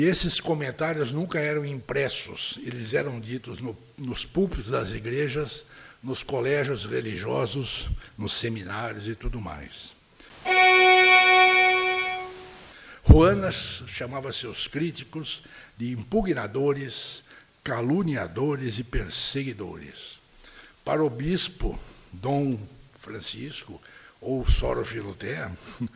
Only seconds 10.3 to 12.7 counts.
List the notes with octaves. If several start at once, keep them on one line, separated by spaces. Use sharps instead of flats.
F#4 C#6 D7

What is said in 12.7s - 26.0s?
Juanas chamava seus críticos de impugnadores, caluniadores e perseguidores. Para o bispo Dom Francisco, ou Soro Filotea,